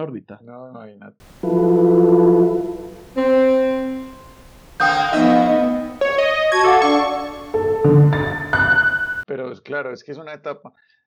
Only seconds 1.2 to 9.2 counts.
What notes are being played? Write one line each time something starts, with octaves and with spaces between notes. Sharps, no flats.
F3 F#3 E4 F4 A4 B4
C4
D3 A#3 C4 G5 D#6 G6
F2 B3 D#4 D#5 E5
C#5
D#5
F#4 A5 C#6 G#6
A4 F5 F#5 D6
D4 D5 C#6
A4
D3
A6
F#6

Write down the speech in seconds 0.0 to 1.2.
órbita. No, no hay nada.